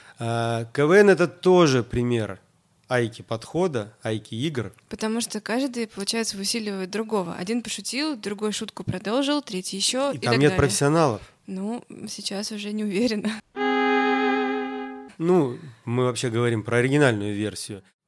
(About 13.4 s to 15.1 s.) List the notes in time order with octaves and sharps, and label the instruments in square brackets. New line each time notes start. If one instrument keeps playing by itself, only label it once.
[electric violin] C4 G#4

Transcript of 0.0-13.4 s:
А, КВН это тоже пример айки подхода, айки игр. Потому что каждый, получается, усиливает другого. Один пошутил, другой шутку продолжил, третий еще. И, и там нет далее. профессионалов. Ну, сейчас уже не уверена.